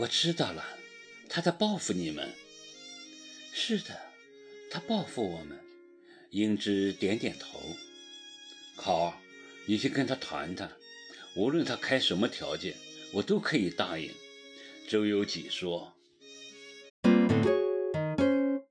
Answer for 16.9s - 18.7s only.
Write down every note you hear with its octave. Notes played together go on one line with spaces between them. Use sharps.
G3 A#3 C4 F4 B4
A2 D3 B3 C4 E4
F#4 G#4 C#5
D#3
C#4 C5